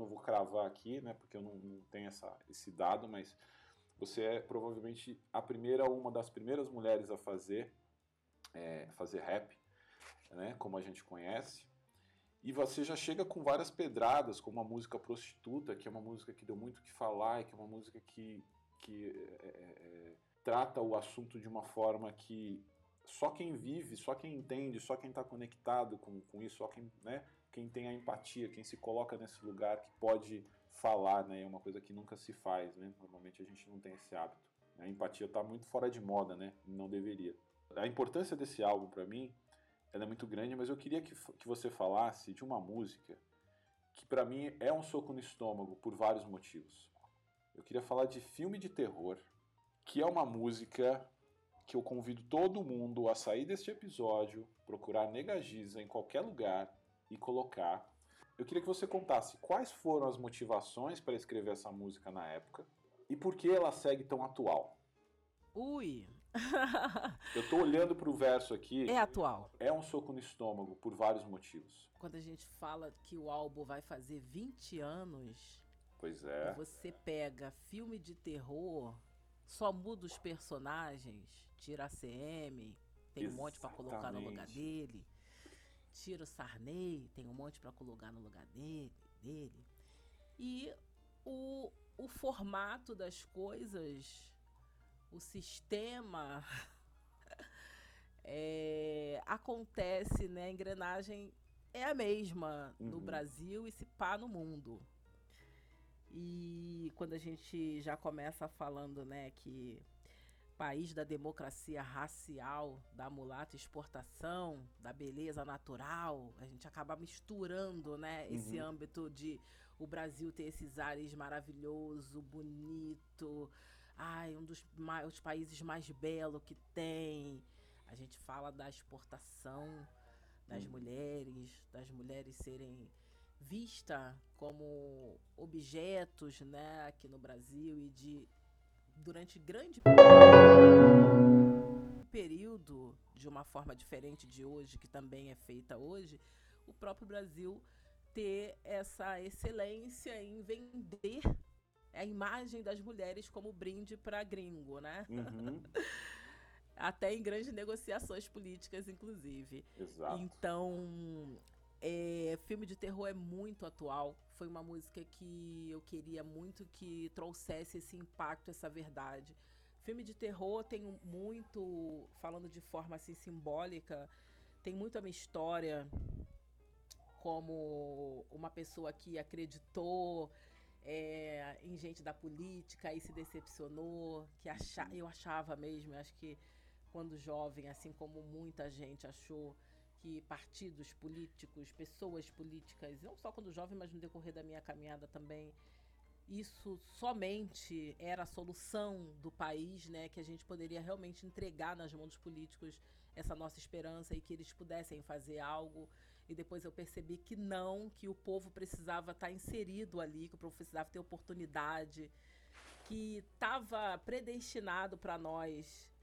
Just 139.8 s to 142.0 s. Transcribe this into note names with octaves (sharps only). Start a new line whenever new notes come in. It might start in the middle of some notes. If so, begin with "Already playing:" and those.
C#3 E5
C#5
F#2 C#5
C#5
C#3 B4
C#4
B2
B2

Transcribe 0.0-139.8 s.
não vou cravar aqui, né, porque eu não, não tenho essa, esse dado, mas você é provavelmente a primeira, uma das primeiras mulheres a fazer, é, fazer rap, né, como a gente conhece. E você já chega com várias pedradas, como a música Prostituta, que é uma música que deu muito o que falar, que é uma música que, que é, é, é, trata o assunto de uma forma que só quem vive, só quem entende, só quem está conectado com, com isso, só quem, né, quem tem a empatia, quem se coloca nesse lugar que pode falar, né? É uma coisa que nunca se faz, né? Normalmente a gente não tem esse hábito. A empatia está muito fora de moda, né? Não deveria. A importância desse álbum para mim, ela é muito grande, mas eu queria que, que você falasse de uma música que para mim é um soco no estômago por vários motivos. Eu queria falar de Filme de Terror, que é uma música que eu convido todo mundo a sair deste episódio, procurar Negagiza em qualquer lugar e colocar. Eu queria que você contasse quais foram as motivações para escrever essa música na época e por que ela segue tão atual. Ui! Eu estou olhando para o verso aqui. É atual. É um soco no estômago por vários motivos. Quando a gente fala que o álbum vai fazer 20 anos. Pois é. Você pega filme de terror, só muda os personagens, tira a CM, tem Exatamente. um monte para colocar no lugar dele tira o Sarney, tem um monte para colocar no lugar dele, dele. E o, o formato das coisas, o sistema é, acontece, né? A engrenagem é a mesma uhum. no Brasil e se pá no mundo. E quando a gente já começa falando, né, que país da democracia racial, da mulata exportação, da beleza natural, a gente acaba misturando, né, uhum. esse âmbito de o Brasil ter esses ares maravilhoso, bonito, ai, um dos mais, países mais belos que tem. A gente fala da exportação das uhum. mulheres, das mulheres serem vistas como objetos, né, aqui no Brasil e de durante grande